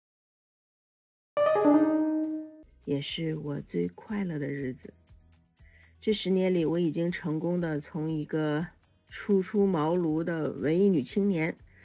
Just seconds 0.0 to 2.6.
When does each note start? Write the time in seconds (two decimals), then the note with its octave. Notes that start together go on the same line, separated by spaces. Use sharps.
1.37 D5
1.46 D#5
1.55 G#4
1.65 D4
1.74 D#4